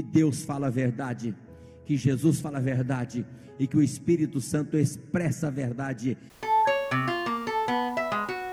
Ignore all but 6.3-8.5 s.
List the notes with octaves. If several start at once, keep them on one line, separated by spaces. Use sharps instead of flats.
A4
C#5
C3
F4
A#3
A4
B3
E5
G#3
F#4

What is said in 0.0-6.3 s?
Deus fala a verdade, que Jesus fala a verdade e que o Espírito Santo expressa a verdade